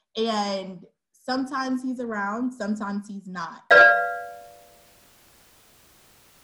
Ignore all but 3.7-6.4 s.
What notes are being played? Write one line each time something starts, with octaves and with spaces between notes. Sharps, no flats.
B4 D5 F5